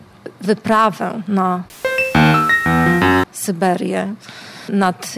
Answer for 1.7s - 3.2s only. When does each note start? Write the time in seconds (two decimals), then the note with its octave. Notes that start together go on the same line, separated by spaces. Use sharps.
1.85 C5
1.98 E7
2.15 D#2
2.34 E6
2.49 A#6
2.66 E2
2.86 F3
3.01 F#2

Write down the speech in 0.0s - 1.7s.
wyprawę na